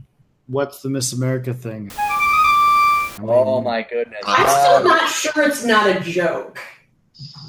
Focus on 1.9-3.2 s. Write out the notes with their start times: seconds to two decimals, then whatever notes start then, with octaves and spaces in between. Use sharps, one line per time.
1.98 G#5
2.09 D6
2.21 D6
2.32 D#6
2.44 D6